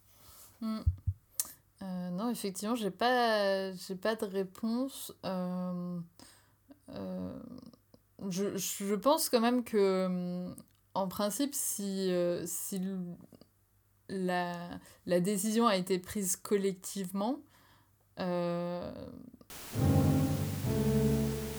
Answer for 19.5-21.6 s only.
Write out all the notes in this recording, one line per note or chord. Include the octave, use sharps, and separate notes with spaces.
F1 G2 D3 D#3 C4 C#4
C#2 A3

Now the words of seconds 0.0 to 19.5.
Hmm. non, effectivement, j'ai pas, j'ai pas de réponse. Je, je, pense quand même que en principe, si, euh, si la, la, décision a été prise collectivement, euh,